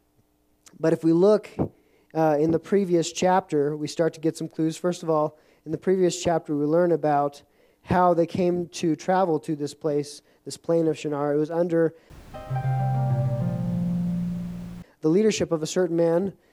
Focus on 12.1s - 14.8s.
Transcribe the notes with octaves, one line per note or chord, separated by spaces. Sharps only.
C4 D#5
C3
G5
C3 F5
G3
A#3
A#2
A#2
F3